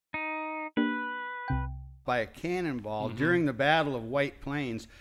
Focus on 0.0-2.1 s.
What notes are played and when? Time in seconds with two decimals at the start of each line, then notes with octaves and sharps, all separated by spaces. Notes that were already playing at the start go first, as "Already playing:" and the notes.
0.14 D#4
0.77 A#3 D4 G4 B4
1.48 C2 C3 G5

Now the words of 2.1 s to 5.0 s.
by a cannonball Mm-hmm. during the Battle of White Plains,